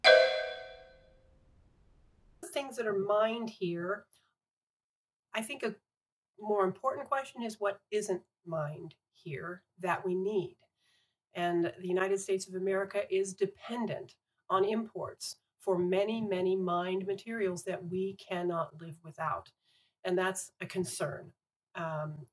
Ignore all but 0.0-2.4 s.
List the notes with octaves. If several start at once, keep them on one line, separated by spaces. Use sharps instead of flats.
B4 C5 D#5 E5 F#5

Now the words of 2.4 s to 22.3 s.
things that are mined here. I think a more important question is what isn't mined here that we need. And the United States of America is dependent on imports for many, many mined materials that we cannot live without. And that's a concern. Um,